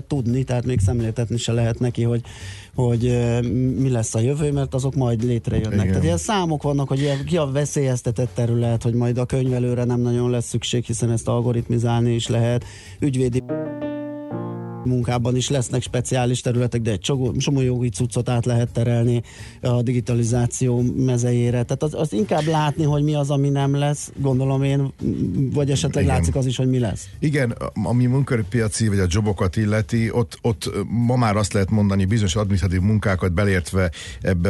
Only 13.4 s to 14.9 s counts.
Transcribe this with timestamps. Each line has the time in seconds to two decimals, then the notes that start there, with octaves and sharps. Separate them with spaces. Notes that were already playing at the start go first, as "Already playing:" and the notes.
Already playing: B2
13.49 D#3 D#4
13.65 D4
13.82 D4
14.31 A#2 F3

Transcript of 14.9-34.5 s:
munkában is lesznek speciális területek, de egy csomó új cuccot át lehet terelni a digitalizáció mezejére. Tehát az, az inkább látni, hogy mi az, ami nem lesz, gondolom én, vagy esetleg Igen. látszik az is, hogy mi lesz. Igen, ami munkaerőpiaci vagy a jobokat illeti, ott, ott ma már azt lehet mondani, bizonyos adminisztratív munkákat belértve ebbe